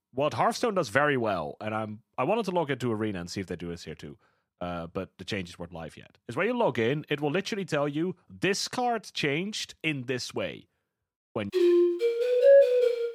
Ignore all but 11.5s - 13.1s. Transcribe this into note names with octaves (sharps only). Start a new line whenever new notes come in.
F#4
F4
A#4
B4
C#5
B4
A#4